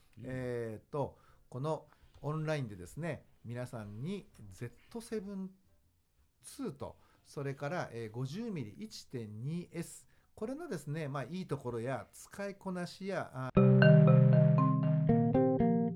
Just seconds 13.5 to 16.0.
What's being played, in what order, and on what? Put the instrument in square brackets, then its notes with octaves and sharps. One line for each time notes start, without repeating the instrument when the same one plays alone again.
[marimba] C3 [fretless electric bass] G3
[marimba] D#3
C3
D#3
C4
D#3
[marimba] A#2 [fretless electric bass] A#3
[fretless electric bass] C4 [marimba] G4
[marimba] F3 [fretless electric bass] A#3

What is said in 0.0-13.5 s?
えー、とこの オンラインでですね皆さんに Z7-2 とそれから、えー、50mm1.2S これのですね、まあ、いいところや使いこなしや